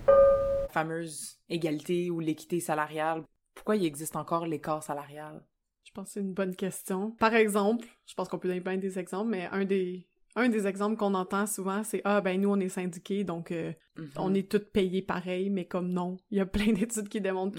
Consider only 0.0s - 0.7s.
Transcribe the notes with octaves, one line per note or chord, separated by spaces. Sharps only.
A4 C#5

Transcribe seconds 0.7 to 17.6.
fameuse égalité ou l'équité salariale? Pourquoi il existe encore l'écart salarial? Je pense que c'est une bonne question. Par exemple, je pense qu'on peut donner plein des exemples, mais un des un des exemples qu'on entend souvent, c'est ah ben nous on est syndiqués donc euh, Mhm. on est tous payés pareil, mais comme non, il y a plein d'études qui démontrent